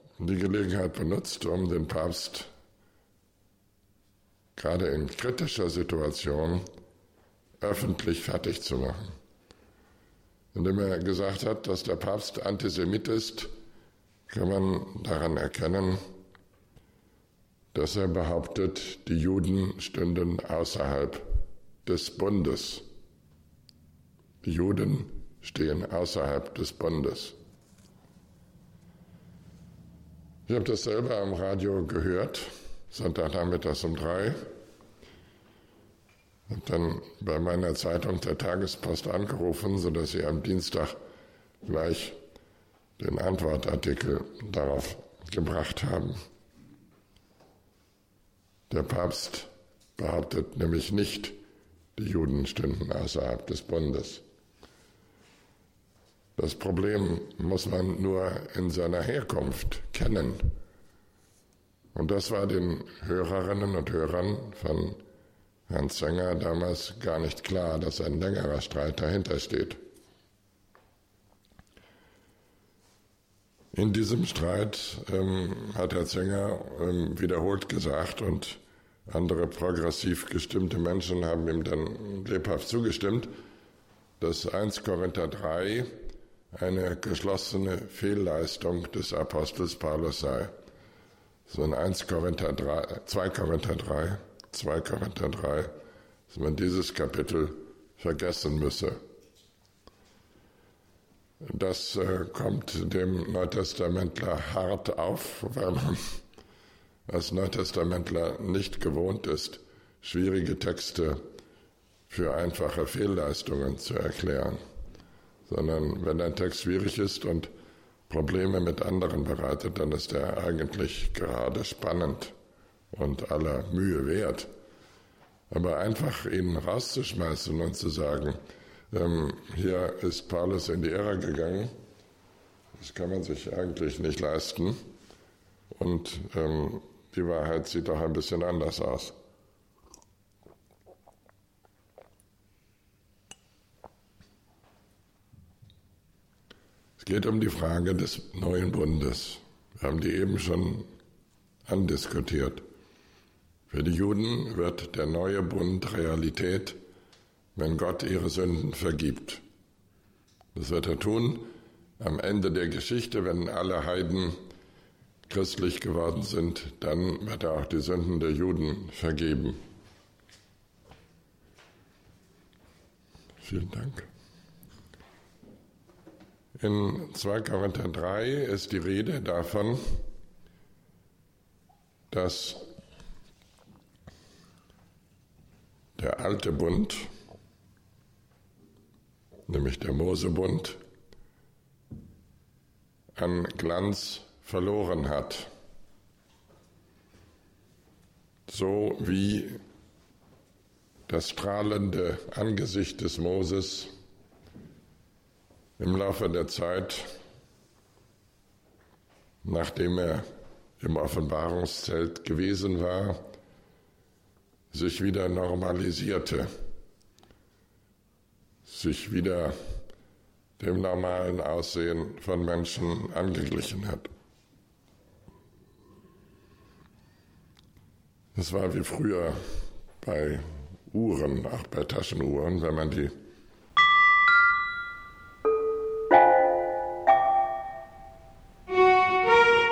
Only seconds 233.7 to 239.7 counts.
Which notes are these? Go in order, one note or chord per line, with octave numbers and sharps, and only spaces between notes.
D6 B6
F6
A4
F4 C5 D#5 F5 G5 G#5
E5 G5 D6
F#4
A#4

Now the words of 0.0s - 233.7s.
die Gelegenheit benutzt, um den Papst gerade in kritischer Situation öffentlich fertig zu machen. Indem er gesagt hat, dass der Papst Antisemit ist, kann man daran erkennen, dass er behauptet, die Juden stünden außerhalb des Bundes. Die Juden stehen außerhalb des Bundes. Ich habe das selber am Radio gehört, Sonntagnachmittags um drei. Habe dann bei meiner Zeitung der Tagespost angerufen, sodass sie am Dienstag gleich den Antwortartikel darauf gebracht haben. Der Papst behauptet nämlich nicht, die Juden stünden außerhalb des Bundes. Das Problem muss man nur in seiner Herkunft kennen. Und das war den Hörerinnen und Hörern von Herrn Zenger damals gar nicht klar, dass ein längerer Streit dahinter steht. In diesem Streit ähm, hat Herr Zenger ähm, wiederholt gesagt und andere progressiv gestimmte Menschen haben ihm dann lebhaft zugestimmt, dass 1 Korinther 3 eine geschlossene Fehlleistung des Apostels Paulus sei. So in 1 Korinther 3, 2 Korinther 3, 2 Korinther 3, dass man dieses Kapitel vergessen müsse. Das äh, kommt dem Neutestamentler hart auf, weil man als Neutestamentler nicht gewohnt ist, schwierige Texte für einfache Fehlleistungen zu erklären, sondern wenn ein Text schwierig ist und Probleme mit anderen bereitet, dann ist er eigentlich gerade spannend und aller Mühe wert. Aber einfach ihn rauszuschmeißen und zu sagen, ähm, hier ist Paulus in die Ära gegangen, das kann man sich eigentlich nicht leisten. Und ähm, die Wahrheit sieht doch ein bisschen anders aus. Es geht um die Frage des neuen Bundes. Wir haben die eben schon andiskutiert. Für die Juden wird der neue Bund Realität, wenn Gott ihre Sünden vergibt. Das wird er tun am Ende der Geschichte, wenn alle Heiden christlich geworden sind, dann wird er auch die Sünden der Juden vergeben. Vielen Dank. In 2 Korinther 3 ist die Rede davon, dass der alte Bund, nämlich der Mosebund, an Glanz verloren hat. So wie das strahlende Angesicht des Moses im Laufe der Zeit, nachdem er im Offenbarungszelt gewesen war, sich wieder normalisierte, sich wieder dem normalen Aussehen von Menschen angeglichen hat. Das war wie früher bei Uhren, auch bei Taschenuhren, wenn man die